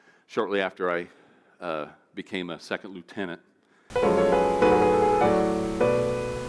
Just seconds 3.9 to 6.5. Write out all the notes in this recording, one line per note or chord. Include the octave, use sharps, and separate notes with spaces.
B4
F#2 F3 G#3 A4 C#5
A4 C#5
G#4 B4
G#2 F#3 A3 G#4 B4
G#4 B4
G#4 B4
A4
G#4
A4
A2 F#3 A3 D5 F#5
B2 A3 B4 D5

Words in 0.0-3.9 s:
shortly after I uh, became a second lieutenant.